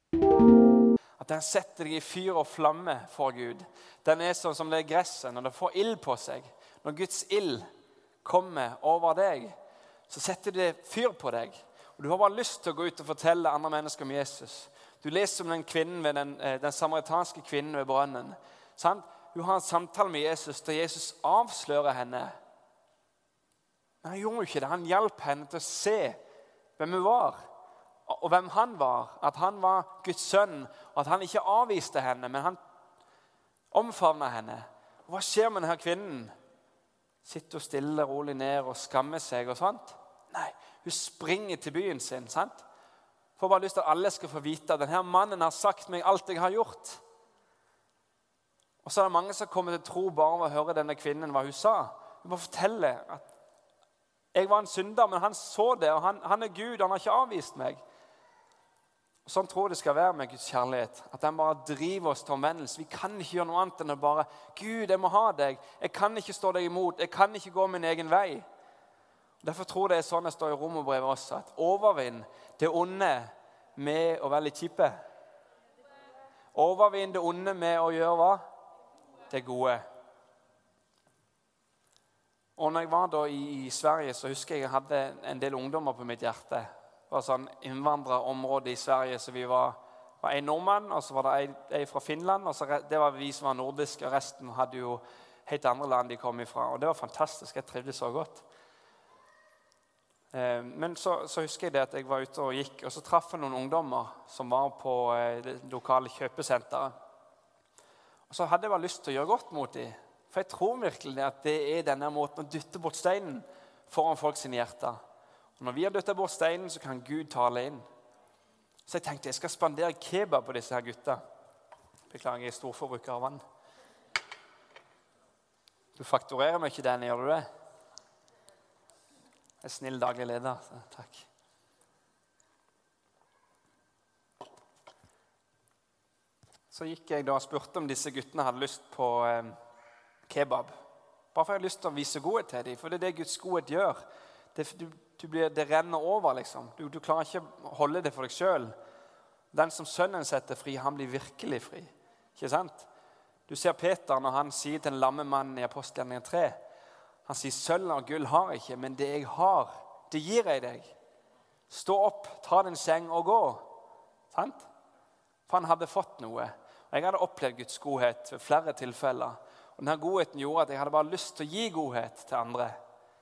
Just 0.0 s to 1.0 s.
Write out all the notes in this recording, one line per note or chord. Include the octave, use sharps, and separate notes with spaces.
E4
G4
A#4
A#3
C4